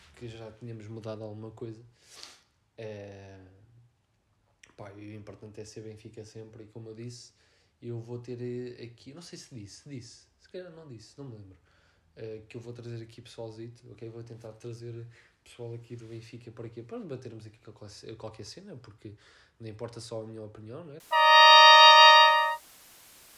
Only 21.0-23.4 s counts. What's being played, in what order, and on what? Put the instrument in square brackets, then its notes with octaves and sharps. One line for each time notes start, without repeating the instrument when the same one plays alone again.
[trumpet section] D5 D#5 A#5